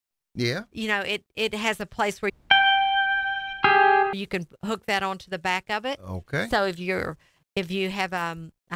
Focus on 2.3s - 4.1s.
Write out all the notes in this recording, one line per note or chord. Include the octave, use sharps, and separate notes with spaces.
G5
G4 G#4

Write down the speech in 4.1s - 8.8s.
you can hook that onto the back of it. Okay. So if you're if you have um, a